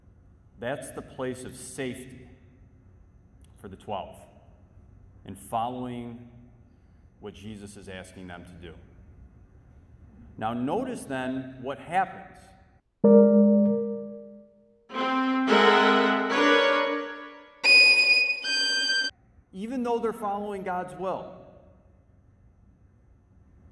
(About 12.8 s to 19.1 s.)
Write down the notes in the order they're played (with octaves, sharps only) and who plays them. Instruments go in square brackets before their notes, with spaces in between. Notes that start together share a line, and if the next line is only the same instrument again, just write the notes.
[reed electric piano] G#3 A#4 D5
[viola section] C4
G#3 C4 A4 A#4 E5 F#5
D4 A#4 B4 C#5
[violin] D#7
G6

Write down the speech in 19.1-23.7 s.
Even though they're following God's will,